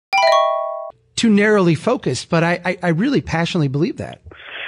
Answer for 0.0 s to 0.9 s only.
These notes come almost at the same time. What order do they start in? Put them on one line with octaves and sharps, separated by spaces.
G5 B5 E5 D#5 C#6